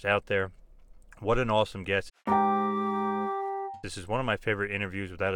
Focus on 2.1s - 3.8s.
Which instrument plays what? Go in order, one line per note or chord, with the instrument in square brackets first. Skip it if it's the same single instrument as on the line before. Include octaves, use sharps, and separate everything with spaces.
[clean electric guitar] G#2 [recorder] G4 [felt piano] G5 A#5 [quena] D6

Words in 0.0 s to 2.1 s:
out there. What an awesome guest.